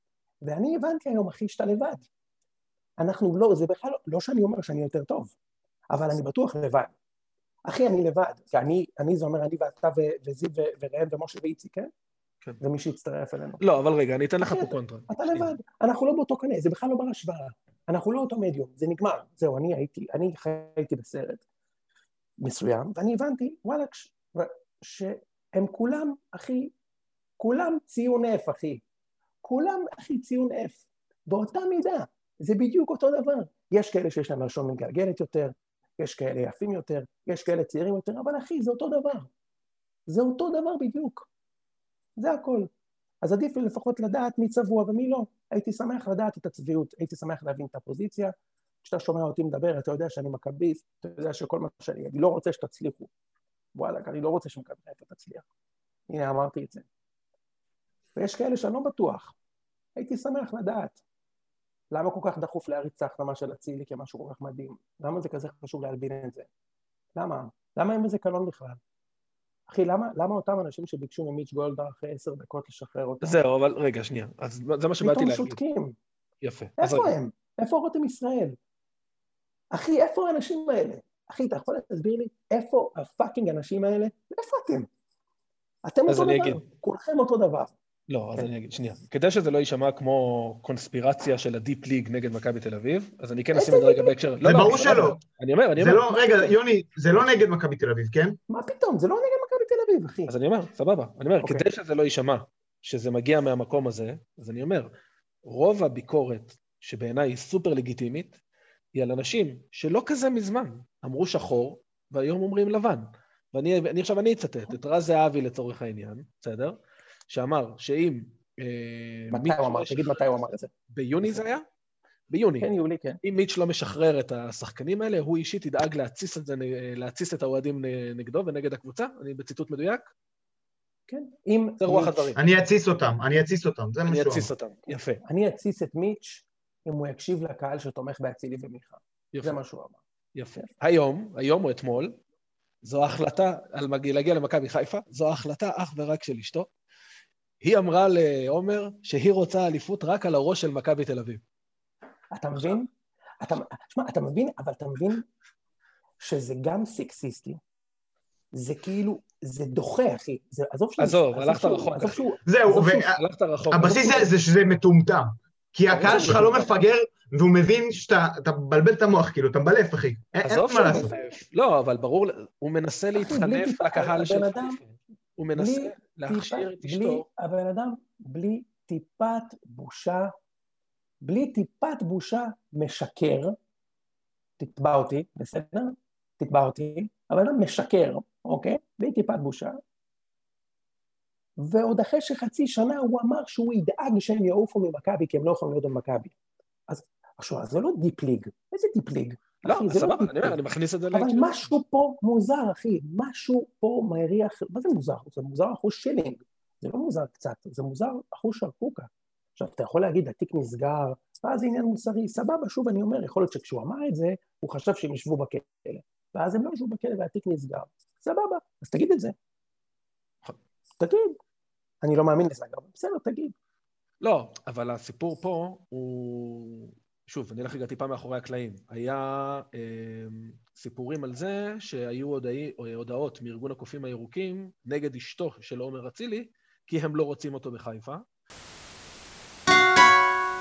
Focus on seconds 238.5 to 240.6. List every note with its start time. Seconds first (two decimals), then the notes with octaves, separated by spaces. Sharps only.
239.67 F#4 F5
239.96 C#5 B5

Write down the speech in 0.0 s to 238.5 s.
ואני הבנתי היום, אחי, שאתה לבד. אנחנו לא, זה בכלל לא, לא שאני אומר שאני יותר טוב, אבל אני בטוח לבד. אחי, אני לבד, כי אני, אני זה אומר אני ואתה וזיו וראם ומשה ואיציק, כן? כן. ומי שיצטרף אלינו. לא, אבל רגע, אני אתן לך פה קונטרה. אתה לבד, אנחנו לא באותו קנה, זה בכלל לא בר השוואה. אנחנו לא אותו מדיום, זה נגמר. זהו, אני הייתי, אני חייתי בסרט מסוים, ואני הבנתי, וואלה, שהם כולם, אחי, כולם ציון F, אחי. כולם, אחי, ציון F. באותה מידה. זה בדיוק אותו דבר. יש כאלה שיש להם לשון מגלגלת יותר, יש כאלה יפים יותר, יש כאלה צעירים יותר, אבל אחי, זה אותו דבר. זה אותו דבר בדיוק. זה הכל. אז עדיף לי לפחות לדעת מי צבוע ומי לא. הייתי שמח לדעת את הצביעות, הייתי שמח להבין את הפוזיציה. כשאתה שומע אותי מדבר, אתה יודע שאני מכביסט, אתה יודע שכל מה שאני, אני לא רוצה שתצליחו. וואלה, אני לא רוצה שמכבי חיפה תצליח. הנה, אמרתי את זה. ויש כאלה שאני לא בטוח. הייתי שמח לדעת. למה כל כך דחוף להריץ את ההחתמה של אצילי כמשהו כל כך מדהים? למה זה כזה חשוב להלבין את זה? למה? למה אין בזה קלון בכלל? אחי, למה, למה אותם אנשים שביקשו ממיץ' גולדהר אחרי עשר דקות לשחרר אותם? זהו, אבל רגע, שנייה. אז זה מה שבאתי להגיד. פתאום שותקים. יפה. איפה הם? איפה רותם ישראל? אחי, איפה האנשים האלה? אחי, אתה יכול להסביר לי איפה ה fucking אנשים האלה? איפה אתם? אתם אותו דבר. כולכם אותו דבר. לא, אז כן. אני אגיד, שנייה. כדי שזה לא יישמע כמו קונספירציה של ה deep league נגד מכבי תל אביב, אז אני כן אשים את זה רגע בהקשר... זה לא, ברור שלא. אני אומר, אני אומר. זה לא, רגע, יוני, זה לא נגד מכבי תל אביב, כן? מה פתאום, זה לא נגד מכבי תל אביב, אחי. אז אני אומר, סבבה. אני אומר, אוקיי. כדי שזה לא יישמע, שזה מגיע מהמקום הזה, אז אני אומר, רוב הביקורת, שבעיניי היא סופר לגיטימית, היא על אנשים שלא כזה מזמן אמרו שחור, והיום אומרים לבן. ואני אני, עכשיו אני אצטט את רז זהבי לצורך העניין, בסדר? שאמר שאם... אה, מתי הוא אמר? תגיד מתי הוא אמר את זה. ביוני זה היה? ביוני. כן, יולי, כן. אם מיץ' לא משחרר את השחקנים האלה, הוא אישית ידאג להתסיס את זה, להתסיס את האוהדים נגדו ונגד הקבוצה, אני בציטוט מדויק. כן, אם... זה רוח הדברים. אני אתסיס אותם, אני אתסיס אותם, זה מה שהוא אני אתסיס אותם, יפה. אני אתסיס את מיץ' אם הוא יקשיב לקהל שתומך באצילי ומיכה. זה מה שהוא אמר. יפה. היום, היום או אתמול, זו החלטה על להגיע למכבי חיפה, זו החלטה אך ורק של אשתו. היא אמרה לעומר שהיא רוצה אליפות רק על הראש של מכבי תל אביב. אתה מבין? אתה, שמע, אתה מבין, אבל אתה מבין שזה גם סקסיסטי, זה כאילו, זה דוחה, אחי. זה, עזוב שהוא... עזוב, הלכת רחוק, אחי. זהו, הלכת רחוק. הבסיס זה שזה מטומטם. כי הקהל שלך לא מפגר, והוא מבין שאתה מבלבל את המוח, כאילו, אתה מבלף, אחי. אין מה לעשות. לא, אבל ברור, הוא מנסה להתחנף לקהל של חיפה. הוא מנסה להכשיר את אשתו. הבן אדם, בלי טיפת בושה, בלי טיפת בושה, משקר, תתבע אותי, בסדר? תתבע אותי, הבן אדם משקר, אוקיי? בלי טיפת בושה. ועוד אחרי שחצי שנה הוא אמר שהוא ידאג שהם יעופו ממכבי, כי הם לא יכולים להיות במכבי. אז עכשיו, זה לא deep league. איזה deep league? לא, אחי, סבבה, לא אני אומר, אני מכניס את זה. אבל משהו פה מוזר, אחי. משהו פה מריח... מה זה מוזר? זה מוזר אחושילינג. זה לא מוזר קצת, זה מוזר אחושרקוקה. עכשיו, אתה יכול להגיד, התיק נסגר, אה, זה עניין מוסרי, סבבה, שוב אני אומר, יכול להיות שכשהוא אמר את זה, הוא חשב שהם ישבו בכלא. ואז הם לא ישבו בכלא והתיק נסגר. סבבה, אז תגיד את זה. תגיד. אני לא מאמין לזה, אבל בסדר, תגיד. לא, אבל הסיפור פה הוא... שוב, אני אלך רגע טיפה מאחורי הקלעים. היה אה, סיפורים על זה שהיו הודעי, הודעות מארגון הקופים הירוקים נגד אשתו של עומר אצילי, כי הם לא רוצים אותו בחיפה.